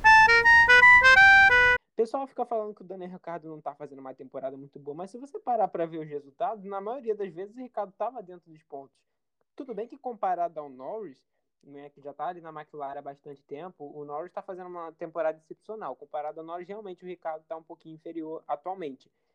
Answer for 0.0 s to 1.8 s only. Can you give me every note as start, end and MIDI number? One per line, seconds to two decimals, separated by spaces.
0.05 0.25 81
0.28 0.40 70
0.44 0.63 82
0.69 0.81 71
0.82 0.98 83
1.03 1.14 72
1.16 1.50 79
1.50 1.75 71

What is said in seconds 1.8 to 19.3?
O pessoal fica falando que o Daniel Ricardo não tá fazendo uma temporada muito boa, mas se você parar para ver os resultados, na maioria das vezes o Ricardo tava dentro dos pontos. Tudo bem que comparado ao Norris, né, que já tá ali na McLaren há bastante tempo, o Norris está fazendo uma temporada excepcional. Comparado ao Norris, realmente o Ricardo está um pouquinho inferior atualmente.